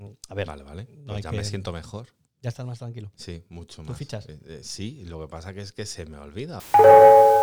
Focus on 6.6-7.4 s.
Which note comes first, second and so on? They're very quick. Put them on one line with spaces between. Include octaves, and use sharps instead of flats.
G#5 A4 C#5